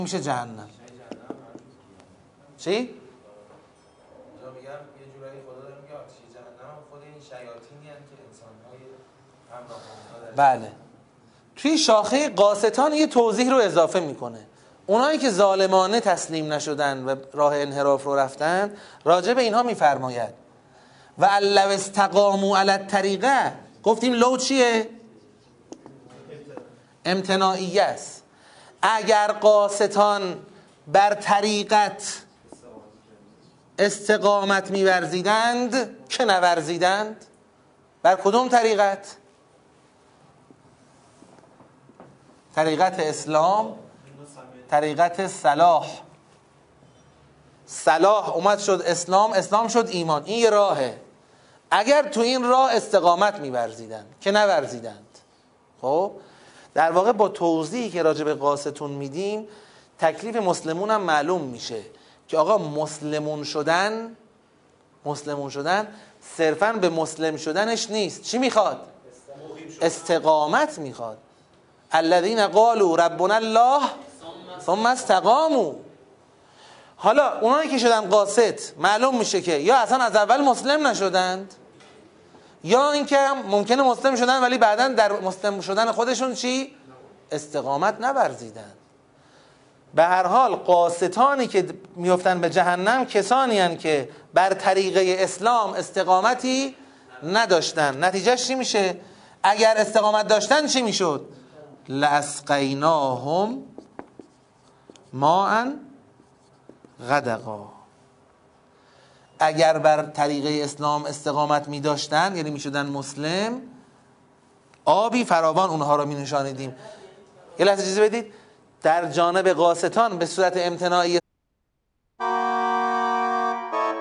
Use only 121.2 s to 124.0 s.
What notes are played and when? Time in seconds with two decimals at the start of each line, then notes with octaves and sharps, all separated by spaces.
122.20 A#3 F#4 G5 B5 D6
123.72 E4 A4 C#5 D#5 C#6